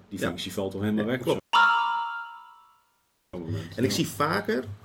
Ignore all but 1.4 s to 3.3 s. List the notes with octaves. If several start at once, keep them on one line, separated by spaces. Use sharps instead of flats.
A#5 B5 C#6 D6 E6 F6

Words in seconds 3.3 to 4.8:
op zo'n moment. En ik zie vaker,